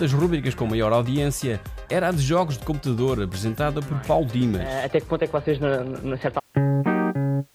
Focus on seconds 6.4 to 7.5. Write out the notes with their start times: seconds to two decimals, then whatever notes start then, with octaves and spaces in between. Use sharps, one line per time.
6.56 C#3
6.86 F#3 A#3 D#4 G4
7.15 C#3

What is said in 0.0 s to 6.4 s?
das rubricas com maior audiência era a de jogos de computador, apresentada por Paulo Dimas. Até que ponto é que vocês, na, na certa